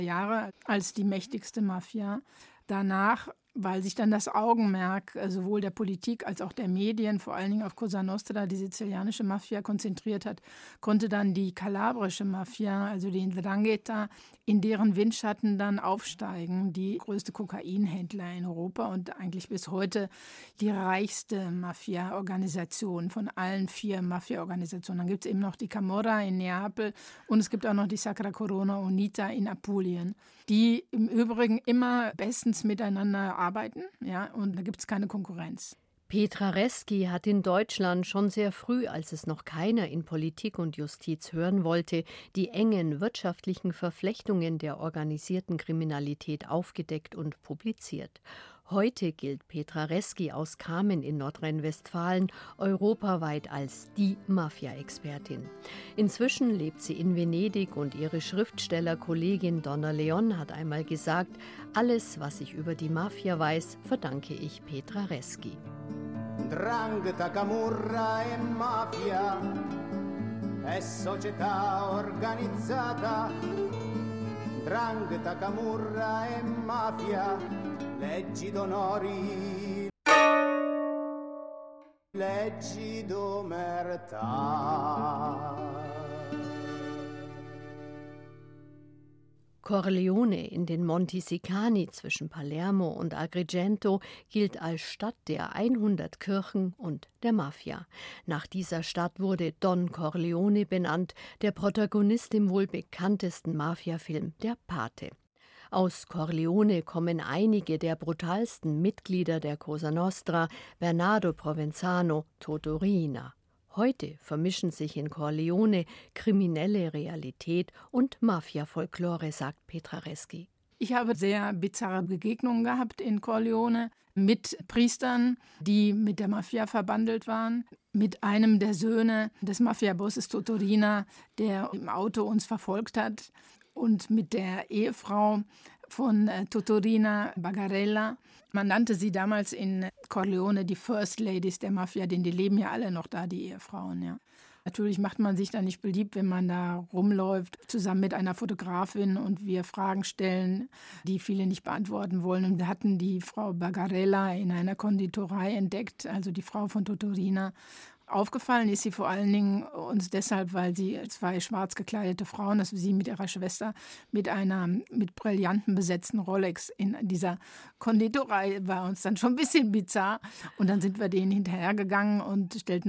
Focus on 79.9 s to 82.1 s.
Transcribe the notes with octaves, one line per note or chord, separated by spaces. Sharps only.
D4 C#5 D#5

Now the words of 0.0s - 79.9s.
Jahre als die mächtigste Mafia. Danach weil sich dann das Augenmerk äh, sowohl der Politik als auch der Medien, vor allen Dingen auf Cosa Nostra, die sizilianische Mafia, konzentriert hat, konnte dann die kalabrische Mafia, also die Ndrangheta, in deren Windschatten dann aufsteigen. Die größte Kokainhändler in Europa und eigentlich bis heute die reichste Mafia-Organisation von allen vier Mafia-Organisationen. Dann gibt es eben noch die Camorra in Neapel und es gibt auch noch die Sacra Corona Unita in Apulien, die im Übrigen immer bestens miteinander arbeiten, ja, und da gibt es keine Konkurrenz. Petra Reski hat in Deutschland schon sehr früh, als es noch keiner in Politik und Justiz hören wollte, die engen wirtschaftlichen Verflechtungen der organisierten Kriminalität aufgedeckt und publiziert. Heute gilt Petra Reski aus Kamen in Nordrhein-Westfalen europaweit als die Mafia-Expertin. Inzwischen lebt sie in Venedig und ihre Schriftstellerkollegin Donna Leon hat einmal gesagt, alles, was ich über die Mafia weiß, verdanke ich Petra Reski. Drangheta, camurra e mafia è società organizzata. Drangheta, camurra e mafia, leggi d'onori,